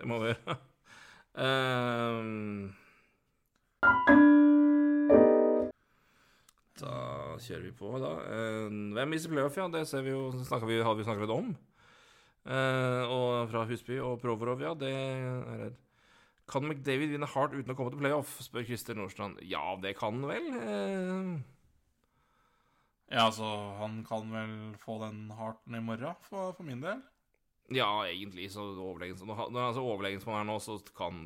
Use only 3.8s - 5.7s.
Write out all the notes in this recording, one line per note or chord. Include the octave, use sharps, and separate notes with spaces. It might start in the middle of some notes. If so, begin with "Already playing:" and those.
B5 F6
D4 B5 G#6
B3 D#4 G4 A4 D5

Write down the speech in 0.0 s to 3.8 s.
Det må vi gjøre. Ehm,